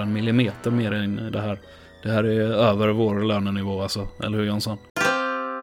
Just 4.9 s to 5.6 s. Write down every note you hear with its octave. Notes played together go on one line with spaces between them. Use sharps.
C4 F4 G4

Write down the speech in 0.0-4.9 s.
en millimeter mer in i det här. Det här är över vår lönenivå alltså, eller hur Jonsson?